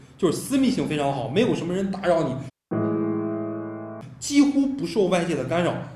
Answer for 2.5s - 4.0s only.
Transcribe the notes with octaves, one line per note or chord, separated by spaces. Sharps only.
A2 E3 G#3